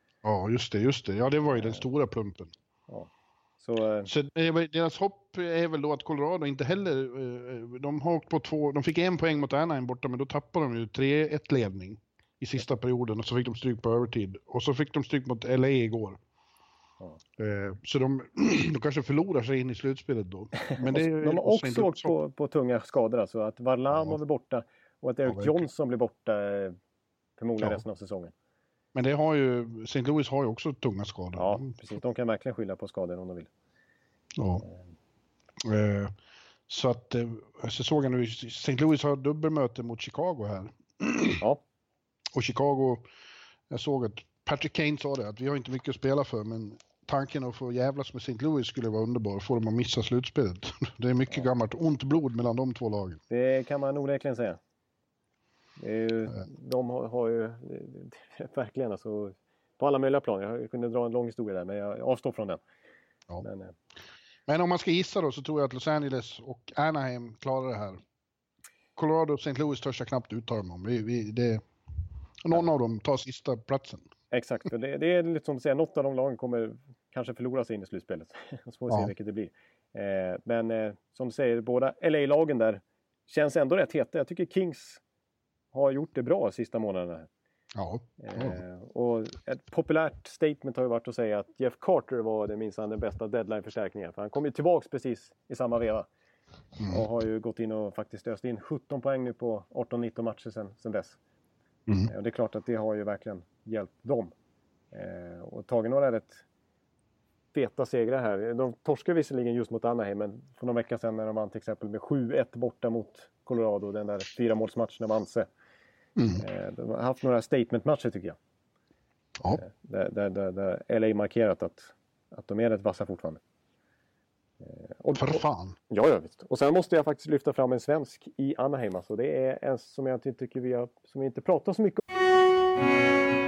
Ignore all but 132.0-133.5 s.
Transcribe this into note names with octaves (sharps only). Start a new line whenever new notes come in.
F#4
B2 C#4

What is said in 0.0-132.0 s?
Ja, just det, just det. Ja, det var ju den stora plumpen. Ja. Så, eh, Så deras hopp är väl då att Colorado inte heller... De har åkt på två... De fick en poäng mot Anaheim borta, men då tappade de ju 3-1 ledning i sista perioden och så fick de stryk på övertid. Och så fick de stryk mot LA igår. Ja. Så de, de kanske förlorar sig in i slutspelet då. Men det, de har också åkt på, på tunga skador alltså. Att Varlam ja. var borta och att Erik ja, Johnson blir borta. Förmodligen Ja. resten av säsongen. Men det har ju, St. Louis har ju också tunga skador. Ja, precis. De kan verkligen skylla på skador om de vill. Ja. Eh, så att, eh, såg jag nu, St. Louis har dubbelmöte mot Chicago här. Ja, Och Chicago, jag såg att Patrick Kane sa det, att vi har inte mycket att spela för, men tanken att få jävlas med St. Louis skulle vara underbar, få dem att missa slutspelet. Det är mycket gammalt ont blod mellan de två lagen. det kan man onekligen säga. De har, har ju verkligen alltså på alla möjliga plan. Jag kunde dra en lång historia där men jag avstår från den. Ja. Men, eh, Men om man ska gissa då så tror jag att Los Angeles och Anaheim klarar det här. Colorado och St. Louis törs jag knappt uttala mig om. Vi, vi, det, någon av dem tar sista platsen. Exakt, det, det är lite som att säga, något av de lagen kommer kanske förlora sig in i slutspelet. Så får vi se Ja. vilket det blir. Eh, men eh, som du säger, båda LA-lagen där känns ändå rätt heta. Jag tycker Kings har gjort det bra de sista månaderna. Ja. Eh, och ett populärt statement har ju varit att säga att Jeff Carter var det minsann den bästa deadline-förstärkningen. För han kom ju tillbaks precis i samma veva. Och har ju gått in och faktiskt öst in 17 poäng nu på 18-19 matcher sedan, sedan dess. Mm. Eh, Och det är klart att det har ju verkligen hjälpt dem. Eh, och tagit några rätt feta segrar här. De torskade visserligen just mot Anaheim, men för några veckor sedan när de vann till exempel med 7-1 borta mot Colorado. Den där fyramålsmatchen av Anse. Eh, de har haft några statement-matcher tycker jag. Ja. Där, där, där, där LA markerat att, att de är rätt vassa fortfarande. Eh, och, För fan. Ja, ja visst. Och sen måste jag faktiskt lyfta fram en svensk i Anaheim. Alltså. Det är en som jag inte tycker vi har, som vi inte pratar så mycket